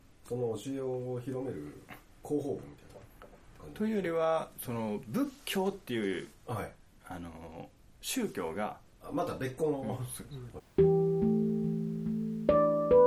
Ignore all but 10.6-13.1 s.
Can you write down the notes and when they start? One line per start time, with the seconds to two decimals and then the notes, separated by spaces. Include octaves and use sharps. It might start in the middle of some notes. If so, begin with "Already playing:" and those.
10.78 E3 G4
11.22 A3
11.64 E3
12.06 A3
12.48 E3 D5
12.91 B4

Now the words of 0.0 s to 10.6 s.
その教えを広める広報部みたいな感じ？というよりはその仏教っていうはい。あの宗教があまた別個の、